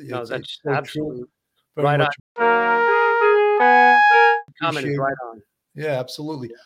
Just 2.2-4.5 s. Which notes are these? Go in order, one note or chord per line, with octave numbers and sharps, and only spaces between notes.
D#3 F#3 A#3 A#4
G#4
G#4
B3 F#5 G#5
A#4